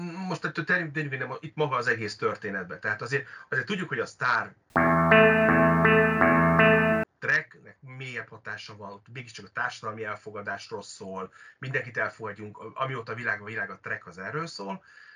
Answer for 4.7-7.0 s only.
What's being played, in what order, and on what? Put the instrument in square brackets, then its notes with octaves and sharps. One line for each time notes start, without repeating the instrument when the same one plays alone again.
[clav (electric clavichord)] E2
A3
E2
A3
E2
A3